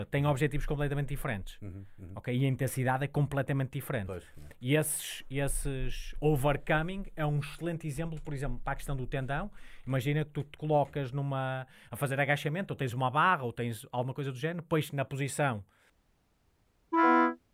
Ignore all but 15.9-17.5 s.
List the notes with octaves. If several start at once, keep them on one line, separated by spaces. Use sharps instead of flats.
B3 E4 F4